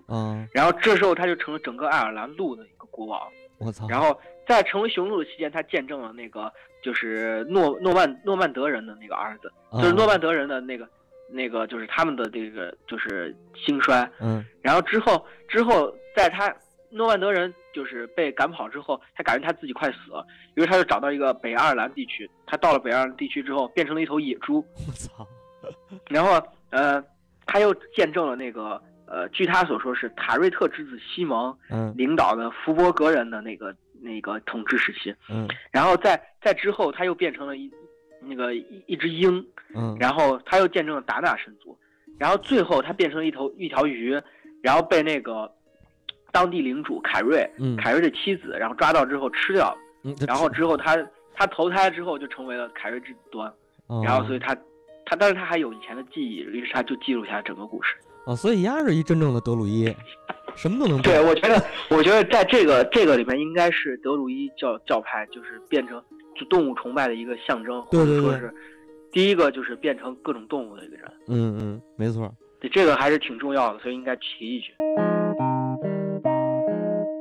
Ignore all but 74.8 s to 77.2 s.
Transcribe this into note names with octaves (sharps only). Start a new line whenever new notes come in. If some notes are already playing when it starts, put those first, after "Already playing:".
Already playing: D#4
F3 G#3
C3
D#3 G3
C3 D#4
F3 G#3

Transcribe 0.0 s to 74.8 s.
嗯，然后这时候他就成了整个爱尔兰鹿的一个国王。我操，然后在成为雄鹿的期间，他见证了那个就是诺诺曼诺曼德人的那个儿子，就是诺曼德人的那个那个就是他们的这个就是兴衰。嗯然后之后之后，在他诺曼德人就是被赶跑之后，他感觉他自己快死了，于是他就找到一个北爱尔兰地区。他到了北爱尔兰地区之后，变成了一头野猪。我操，然后呃，他又见证了那个呃，据他所说是塔瑞特之子西蒙嗯。领导的福伯格人的那个那个统治时期。嗯。然后在在之后，他又变成了一那个一一只鹰，嗯，然后他又见证了达纳神族，然后最后他变成了一头一条鱼，然后被那个当地领主凯瑞嗯。凯瑞的妻子，然后抓到之后吃掉了，嗯，然后之后他他投胎之后就成为了凯瑞之子端，哦。然后所以他他但是他还有以前的记忆，于是他就记录下整个故事。哦，所以丫是一真正的德鲁伊，什么都能对，我觉得，我觉得在这个这个里面，应该是德鲁伊教教派，就是变成就动物崇拜的一个象征，或对对对者说是第一个就是变成各种动物的一个人。嗯嗯，没错，对，这个还是挺重要的，所以应该提一句。